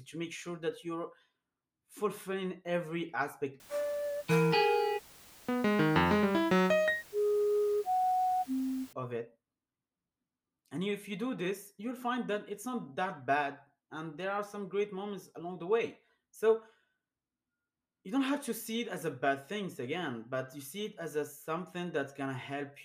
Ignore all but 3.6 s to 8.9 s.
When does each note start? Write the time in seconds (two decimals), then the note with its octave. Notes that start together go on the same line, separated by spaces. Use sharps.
3.71 D5
4.29 E3 A#4
4.52 G4 G#4
5.48 B3
5.64 G#3
5.79 D#3
5.96 F2
6.11 G#3
6.23 G3
6.35 E4
6.51 F#3
6.70 D#5
6.88 A#6
7.14 G#4
7.86 F#5
8.48 C4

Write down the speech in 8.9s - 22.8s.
of it And if you do this, you'll find that it's not that bad and there are some great moments along the way. So you don't have to see it as a bad things again, but you see it as a something that's gonna help